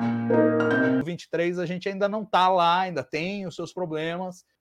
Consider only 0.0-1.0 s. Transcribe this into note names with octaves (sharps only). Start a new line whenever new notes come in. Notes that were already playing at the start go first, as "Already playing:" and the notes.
Already playing: A#2 G6
A#3 D#4
F6
C3 G6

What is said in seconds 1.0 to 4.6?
23 a gente ainda não está lá, ainda tem os seus problemas,